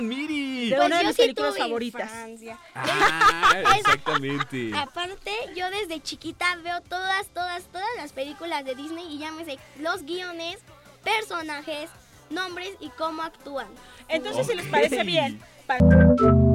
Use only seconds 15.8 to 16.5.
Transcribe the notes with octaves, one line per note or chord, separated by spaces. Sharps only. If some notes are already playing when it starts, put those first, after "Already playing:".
Already playing: E2 E3 G3
C5
E2 C3 A3 A4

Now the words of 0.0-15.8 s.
Miri. De Pues una de yo mis sí películas tuve favoritas. Ah, exactamente. Aparte, yo desde chiquita veo todas, todas, todas las películas de Disney y ya me sé los guiones, personajes, nombres y cómo actúan. Entonces, si les parece bien, para